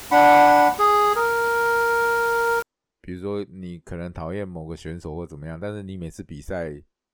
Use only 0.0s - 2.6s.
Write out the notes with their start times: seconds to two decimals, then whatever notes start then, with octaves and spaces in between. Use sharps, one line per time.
0.11 D4 F#5 B5
0.79 G#4
1.16 A#4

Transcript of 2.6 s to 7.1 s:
比如说你可能讨厌某个选手或怎么样，但是你每次比赛，